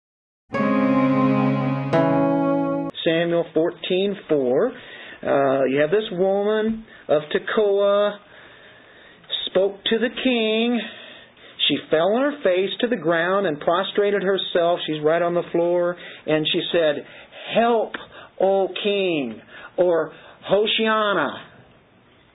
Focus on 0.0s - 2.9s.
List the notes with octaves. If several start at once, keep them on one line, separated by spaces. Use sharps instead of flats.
C#3 G#3 C4 C#5
E3 C#4